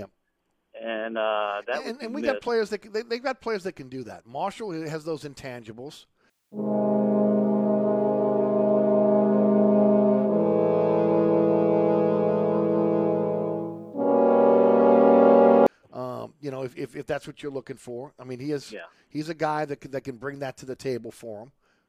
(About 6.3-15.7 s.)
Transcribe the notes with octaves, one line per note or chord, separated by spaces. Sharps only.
C3 D#3 G#3
A2 E3 G#3
B2 G3 A#3 C#4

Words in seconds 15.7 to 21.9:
Um, you know, if, if, if that's what you're looking for, I mean, he is. Yeah. He's a guy that can, that can bring that to the table for him.